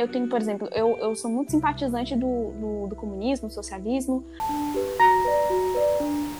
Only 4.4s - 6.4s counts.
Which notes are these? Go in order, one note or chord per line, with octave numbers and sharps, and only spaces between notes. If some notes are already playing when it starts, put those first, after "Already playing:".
Already playing: A5
D4
G4 B4
F#4 A#5 A#6
B4 D5
F#4
B4 D5
D4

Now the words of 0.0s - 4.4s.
Eu tenho, por exemplo, eu, eu sou muito simpatizante do, do, do comunismo, socialismo,